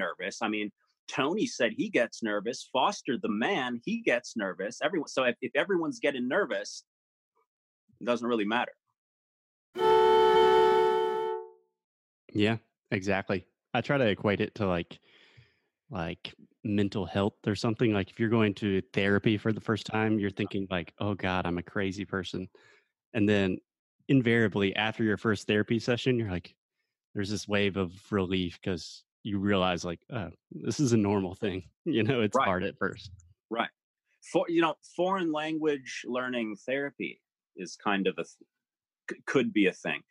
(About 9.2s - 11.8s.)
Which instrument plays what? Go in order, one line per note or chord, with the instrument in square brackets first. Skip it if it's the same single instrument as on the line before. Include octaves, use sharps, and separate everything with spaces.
[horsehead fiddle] F#4 A4